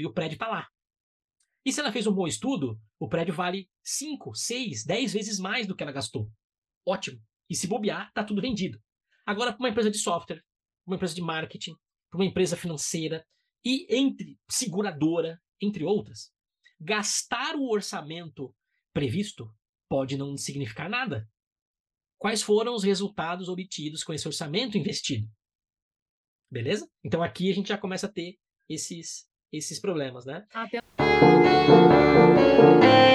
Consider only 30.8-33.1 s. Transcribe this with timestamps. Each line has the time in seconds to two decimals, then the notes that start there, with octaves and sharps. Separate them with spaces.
30.99 D2 G#4
31.21 D3 F3 A#3
31.44 D2 F#4
31.68 D3 F3 A#3
31.90 D2 D4
32.14 D3 F3 A#3
32.36 D2 C#4
32.58 D3 F3 A#3
32.81 A2 C4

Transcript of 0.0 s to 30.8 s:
e o prédio está lá. E se ela fez um bom estudo, o prédio vale 5, 6, 10 vezes mais do que ela gastou. Ótimo. E se bobear, está tudo vendido. Agora, para uma empresa de software, uma empresa de marketing, para uma empresa financeira e entre seguradora, entre outras, gastar o orçamento previsto pode não significar nada quais foram os resultados obtidos com esse orçamento investido. Beleza? Então aqui a gente já começa a ter esses, esses problemas, né? Até